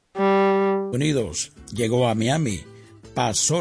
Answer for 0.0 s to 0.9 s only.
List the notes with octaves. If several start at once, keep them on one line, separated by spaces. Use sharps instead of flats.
G3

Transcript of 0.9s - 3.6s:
Unidos, llegó a Miami, pasó